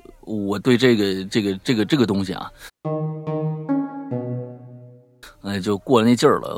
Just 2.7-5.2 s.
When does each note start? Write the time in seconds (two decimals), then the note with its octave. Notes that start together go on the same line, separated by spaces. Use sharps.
2.85 D#3
3.27 D#3
3.69 C#4
4.11 B2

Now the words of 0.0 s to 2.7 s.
我对这个这个这个这个东西啊，